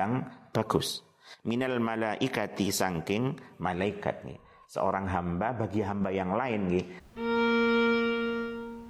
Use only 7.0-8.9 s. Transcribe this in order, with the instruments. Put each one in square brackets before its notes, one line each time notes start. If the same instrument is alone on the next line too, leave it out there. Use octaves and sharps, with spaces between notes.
[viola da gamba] A#3 A#4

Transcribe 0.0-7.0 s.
kang bagus. Minal malaikati sangking malaikat nih seorang hamba bagi hamba yang lain nggih